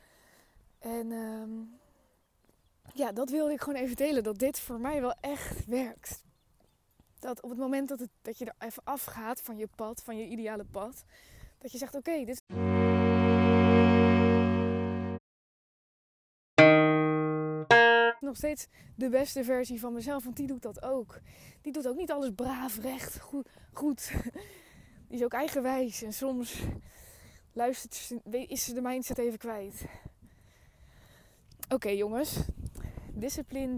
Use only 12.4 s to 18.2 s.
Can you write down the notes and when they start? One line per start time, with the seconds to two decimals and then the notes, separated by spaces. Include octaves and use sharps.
12.54 F#2 A#3
16.58 D#3
17.71 A#3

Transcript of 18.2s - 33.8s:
nog steeds de beste versie van mezelf, want die doet dat ook. Die doet ook niet alles braaf, recht, goed. goed. Die is ook eigenwijs en soms luistert, is ze de mindset even kwijt. Oké, jongens, discipline